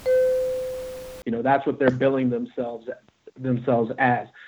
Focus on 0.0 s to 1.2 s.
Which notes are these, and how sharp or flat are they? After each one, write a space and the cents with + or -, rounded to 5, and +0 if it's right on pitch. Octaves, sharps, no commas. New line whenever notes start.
C5 -35